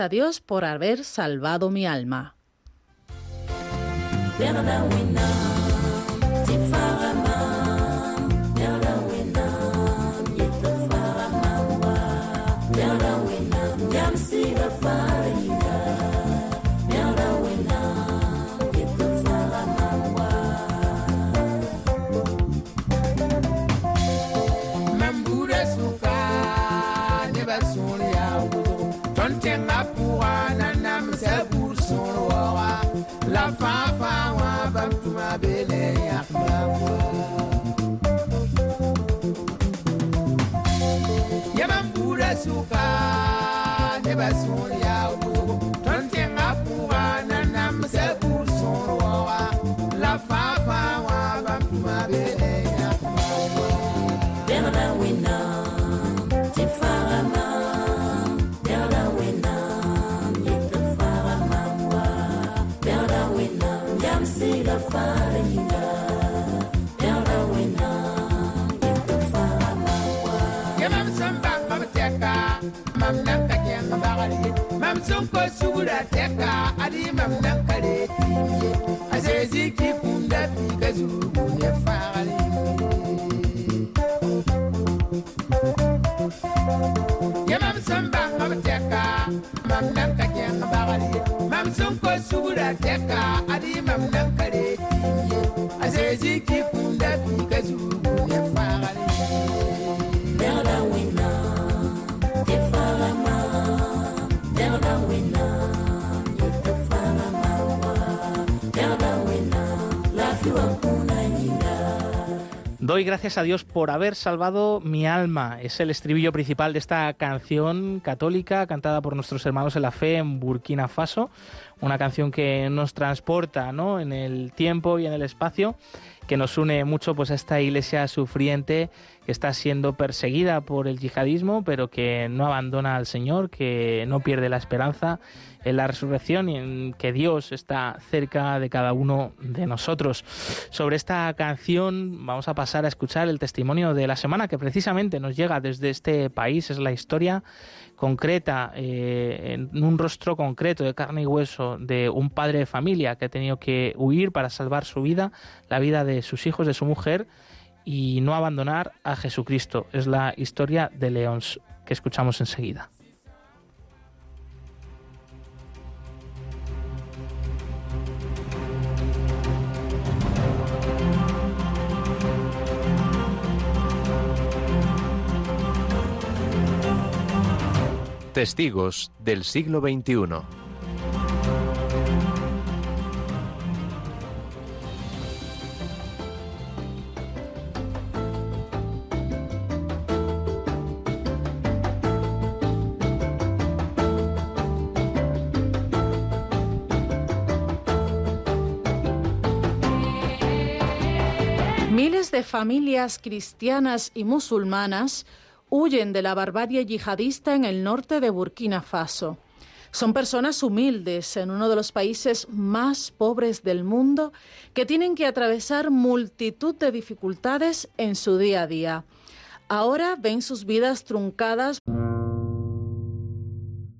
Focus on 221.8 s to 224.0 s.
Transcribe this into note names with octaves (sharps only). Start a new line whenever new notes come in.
G1 A#2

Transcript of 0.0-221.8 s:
a Dios por haber salvado mi alma. Ko sugura teka adi mam nan kare. Timiye azezi ki kunda fi ka ne fari ya mam samba mam teka mam nan ka bagari mam sun ko teka Doy gracias a Dios por haber salvado mi alma. Es el estribillo principal de esta canción católica cantada por nuestros hermanos en la fe en Burkina Faso. una canción que nos transporta ¿no? en el tiempo y en el espacio, que nos une mucho pues, a esta iglesia sufriente que está siendo perseguida por el yihadismo, pero que no abandona al Señor, que no pierde la esperanza en la resurrección y en que Dios está cerca de cada uno de nosotros. Sobre esta canción vamos a pasar a escuchar el testimonio de la semana que precisamente nos llega desde este país, es la historia concreta, eh, en un rostro concreto de carne y hueso de un padre de familia que ha tenido que huir para salvar su vida, la vida de sus hijos, de su mujer y no abandonar a Jesucristo. Es la historia de Leons que escuchamos enseguida. Testigos del siglo XXI. Miles de familias cristianas y musulmanas huyen de la barbarie yihadista en el norte de Burkina Faso. Son personas humildes en uno de los países más pobres del mundo que tienen que atravesar multitud de dificultades en su día a día. Ahora ven sus vidas truncadas